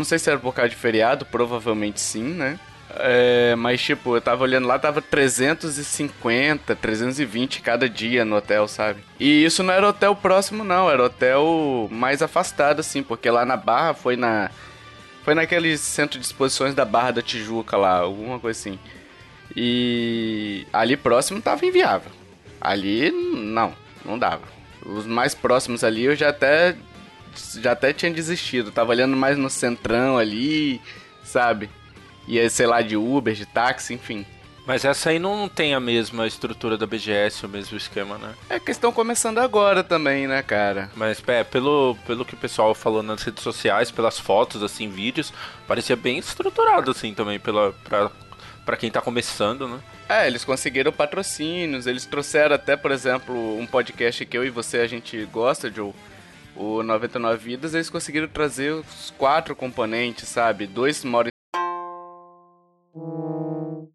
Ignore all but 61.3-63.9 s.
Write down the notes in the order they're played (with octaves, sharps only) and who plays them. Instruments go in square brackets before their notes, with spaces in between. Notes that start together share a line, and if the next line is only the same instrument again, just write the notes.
[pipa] F3 C5
[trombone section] D#3 E3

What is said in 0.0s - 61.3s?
sei se era por causa de feriado, provavelmente sim, né? É, mas tipo, eu tava olhando lá, tava 350, 320 cada dia no hotel, sabe? E isso não era hotel próximo, não, era hotel mais afastado, assim, porque lá na Barra foi na. Foi naquele centro de exposições da Barra da Tijuca lá, alguma coisa assim. E ali próximo tava inviável. Ali não, não dava. Os mais próximos ali eu já até já até tinha desistido. Tava olhando mais no centrão ali, sabe? Ia, sei lá, de Uber, de táxi, enfim. Mas essa aí não tem a mesma estrutura da BGS, o mesmo esquema, né? É que estão começando agora também, né, cara? Mas é, pelo, pelo que o pessoal falou nas redes sociais, pelas fotos, assim, vídeos, parecia bem estruturado, assim, também, pela, pra, pra quem tá começando, né? É, eles conseguiram patrocínios, eles trouxeram até, por exemplo, um podcast que eu e você a gente gosta, Joe, o 99 Vidas, eles conseguiram trazer os quatro componentes, sabe? Dois moram